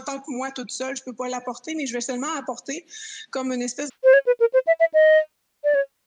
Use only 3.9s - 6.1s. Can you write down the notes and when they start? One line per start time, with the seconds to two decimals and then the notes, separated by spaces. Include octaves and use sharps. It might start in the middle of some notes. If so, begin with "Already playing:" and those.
4.04 C5
4.13 C#5
4.27 B4
4.40 A#4
4.54 C5
4.67 E5
4.80 E5
4.94 D#5
5.64 D5
5.75 C#5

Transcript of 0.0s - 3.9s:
tant que moi toute seule, je peux pas l'apporter, mais je vais seulement apporter comme une espèce